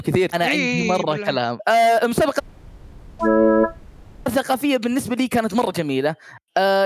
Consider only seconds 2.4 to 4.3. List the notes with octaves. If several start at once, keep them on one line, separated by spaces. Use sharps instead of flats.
A3 E4 A4 C#5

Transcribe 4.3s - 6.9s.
الثقافية بالنسبة لي كانت مرة جميلة. آه